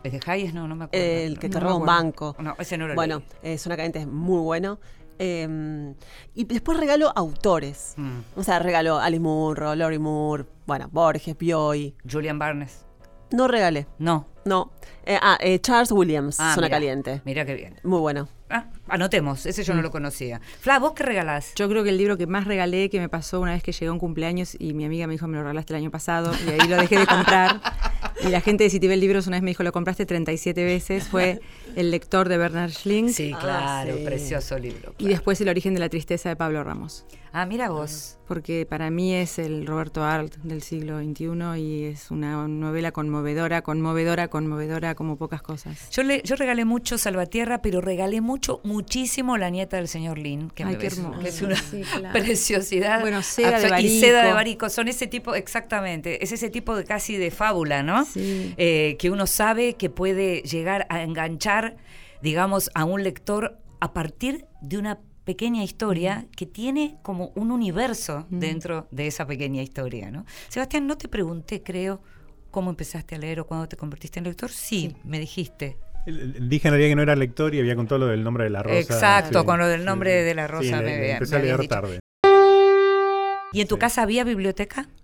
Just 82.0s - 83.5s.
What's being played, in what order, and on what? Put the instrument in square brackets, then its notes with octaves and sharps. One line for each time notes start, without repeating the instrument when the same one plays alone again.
[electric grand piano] G4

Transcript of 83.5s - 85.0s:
¿Y en tu sí. casa había biblioteca?